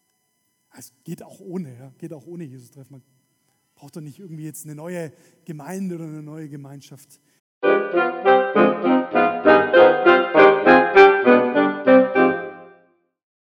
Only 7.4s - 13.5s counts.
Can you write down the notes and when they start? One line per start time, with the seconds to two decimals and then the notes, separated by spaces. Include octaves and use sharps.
7.63 F3 G#3 D4 G4 B4
7.94 F3 B3 F4
8.24 G3 C4 G4 C5
8.54 D3 F3 G#3 C4
8.84 F3 C4 D#4
9.14 G#2 F3 B3 F4
9.44 G2 D#3 B3 D#4 G#4
9.74 D#3 B3 F4 G#4 C5
10.04 G3 C4 F4 C5
10.35 D#3 G#3 D4 G4 C5
10.64 G#2 F3 C4 F4 G#4
10.95 G3 D4 G4
11.24 B2 G#3 B3 D4
11.55 D3 G3 D4
11.85 C3 G3 C4
12.15 G#2 F3 C4 D#4 G4